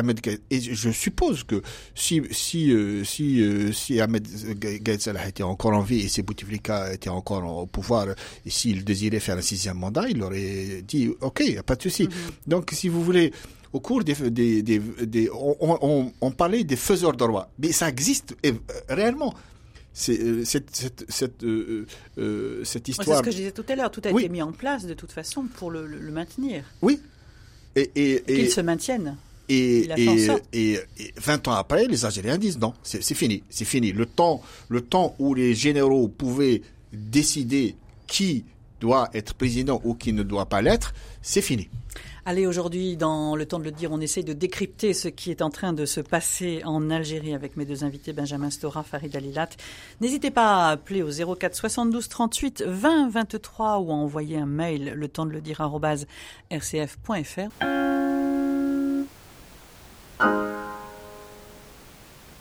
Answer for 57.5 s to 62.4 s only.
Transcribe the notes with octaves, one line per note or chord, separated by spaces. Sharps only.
C#4 F4 G5
G#3 D#4 C5 D#6 F6 F#6